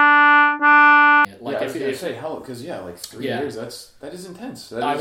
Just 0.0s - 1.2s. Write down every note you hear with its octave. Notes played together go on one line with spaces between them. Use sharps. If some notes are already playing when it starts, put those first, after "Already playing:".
Already playing: D4
D4